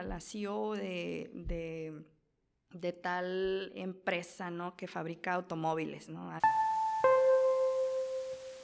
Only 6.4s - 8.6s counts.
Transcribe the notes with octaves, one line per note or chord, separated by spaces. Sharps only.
A5
C5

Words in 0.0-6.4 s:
la CEO de, de, de, tal empresa, ¿no? Que fabrica automóviles, ¿no?